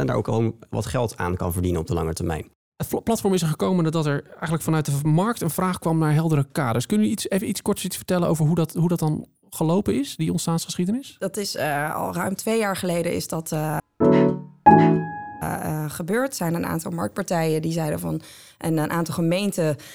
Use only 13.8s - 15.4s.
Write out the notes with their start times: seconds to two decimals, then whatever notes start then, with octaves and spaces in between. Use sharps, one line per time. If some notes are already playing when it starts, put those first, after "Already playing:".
14.00 D3 F#3 B3 E4 A4
14.66 E3 A3 D4 F#4 G#5